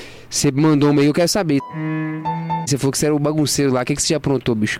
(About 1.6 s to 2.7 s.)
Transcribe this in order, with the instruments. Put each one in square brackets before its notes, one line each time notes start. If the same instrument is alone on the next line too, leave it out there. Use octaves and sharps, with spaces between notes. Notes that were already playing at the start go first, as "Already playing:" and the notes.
Already playing: [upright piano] B5
[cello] D#3
[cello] E3 [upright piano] A5
[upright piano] A5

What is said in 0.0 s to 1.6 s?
você mandou um e-mail, eu quero saber.